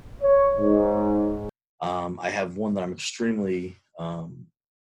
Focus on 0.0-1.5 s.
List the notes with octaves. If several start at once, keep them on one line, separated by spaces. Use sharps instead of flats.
C#5
G#2